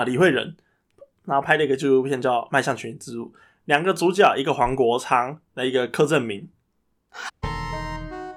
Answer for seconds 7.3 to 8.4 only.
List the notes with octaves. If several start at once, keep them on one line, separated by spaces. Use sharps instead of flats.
E1 D#3 A4 A#5 C6
D#4
F#4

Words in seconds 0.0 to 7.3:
李慧仁，然后拍了一个纪录片叫《迈向权力之路》，两个主角，一个黄国昌，那一个柯震明。